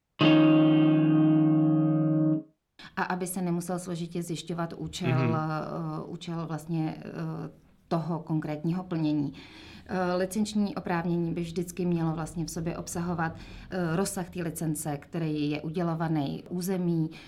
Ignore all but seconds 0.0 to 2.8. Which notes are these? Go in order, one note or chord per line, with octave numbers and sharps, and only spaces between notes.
D#3 F3 G#3 C#4 D#4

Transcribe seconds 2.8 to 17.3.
a aby se nemusel složitě zjišťovat účel, mm-hmm. Účel vlastně toho konkrétního plnění. Eh, licenční oprávnění by vždycky mělo vlastně v sobě obsahovat eh, rozsah té licence, který je udělovaný, území,